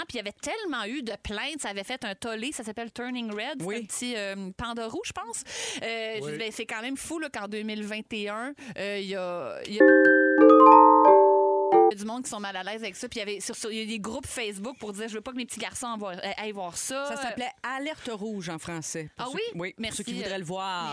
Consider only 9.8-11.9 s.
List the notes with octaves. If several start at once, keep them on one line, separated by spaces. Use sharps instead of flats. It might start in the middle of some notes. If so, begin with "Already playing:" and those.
Already playing: D#4 G4 C5 A6
G6
G6
D#4 A4 C5
D#6
C6
A5
A#5
G4 D5 A5
F4 A4 G5